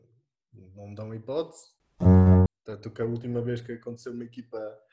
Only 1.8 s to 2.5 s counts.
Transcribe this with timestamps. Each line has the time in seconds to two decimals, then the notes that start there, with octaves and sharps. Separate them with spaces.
2.01 F#2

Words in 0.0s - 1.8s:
não dão hipótese,